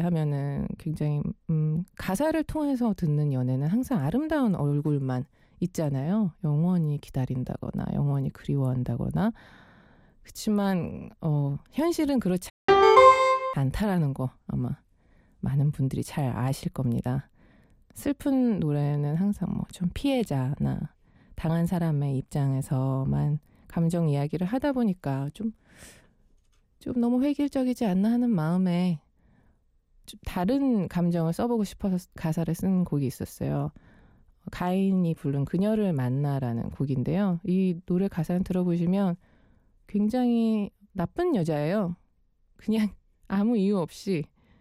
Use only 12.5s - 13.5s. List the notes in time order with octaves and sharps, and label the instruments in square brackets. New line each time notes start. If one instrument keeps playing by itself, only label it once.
[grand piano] G4
[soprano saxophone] A4
[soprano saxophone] C5 [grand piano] C6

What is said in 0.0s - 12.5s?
하면은 굉장히 음, 가사를 통해서 듣는 연애는 항상 아름다운 얼굴만 있잖아요. 영원히 기다린다거나 영원히 그리워한다거나 그렇지만 어, 현실은 그렇지